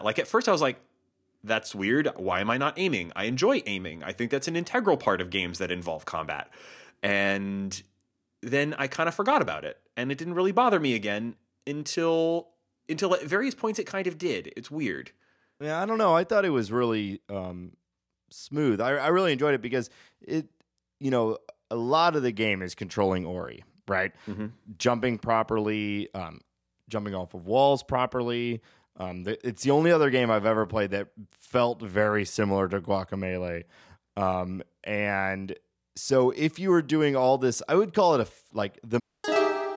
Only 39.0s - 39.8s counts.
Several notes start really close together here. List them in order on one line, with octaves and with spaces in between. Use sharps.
G#4 D#4 E5 G4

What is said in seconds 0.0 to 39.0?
Like at first I was like that's weird. Why am I not aiming? I enjoy aiming. I think that's an integral part of games that involve combat. And then I kind of forgot about it and it didn't really bother me again until until at various points it kind of did. It's weird. Yeah, I don't know. I thought it was really um, smooth. I, I really enjoyed it because it, you know, a lot of the game is controlling Ori, right? Jumping properly, um, jumping off of walls properly. Um, th- it's the only other game I've ever played that felt very similar to Guacamelee. Um, and so if you were doing all this, I would call it a f- like the